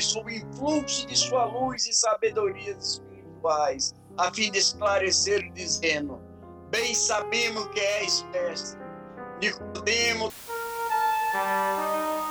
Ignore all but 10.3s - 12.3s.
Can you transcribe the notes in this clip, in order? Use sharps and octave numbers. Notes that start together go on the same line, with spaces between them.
A#4
A5
G3
D#4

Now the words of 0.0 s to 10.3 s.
sob o influxo de sua luz e sabedoria espirituais, a fim de esclarecer, dizendo: Bem sabemos que és mestre. Nicodemo